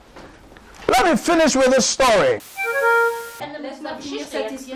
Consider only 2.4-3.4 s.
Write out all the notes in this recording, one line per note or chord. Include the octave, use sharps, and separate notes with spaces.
G5
A#4
C#5
A#4